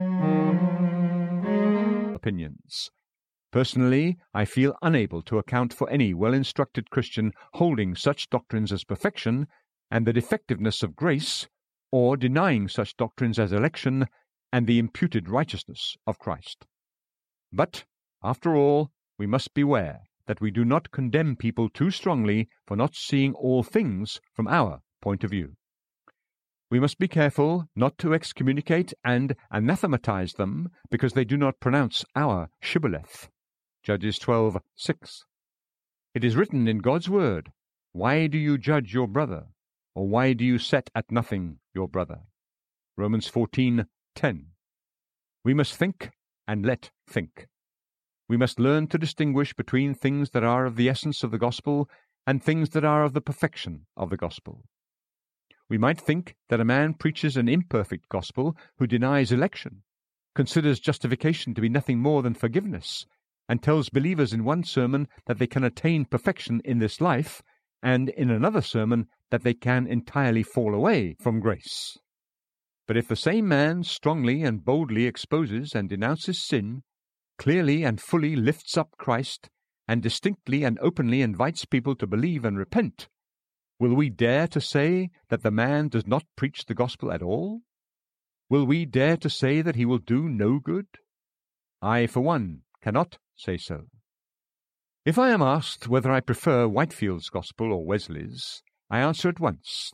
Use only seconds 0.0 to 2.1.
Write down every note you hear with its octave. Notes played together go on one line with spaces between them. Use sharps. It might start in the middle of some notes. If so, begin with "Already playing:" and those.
Already playing: F#3
D#3
F3
F#3 G#3
A#3